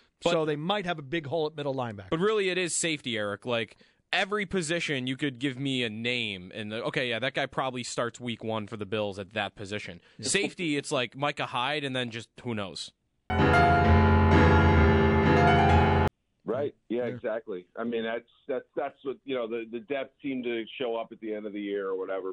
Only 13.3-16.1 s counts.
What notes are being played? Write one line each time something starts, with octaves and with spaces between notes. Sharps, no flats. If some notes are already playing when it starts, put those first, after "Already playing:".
Already playing: F1 F#5
D#2 C#3 E3
F5
F1
D#2 C#3 E3
F1
D#2 C#3 E3
F5
F#5
G5
F1 G#5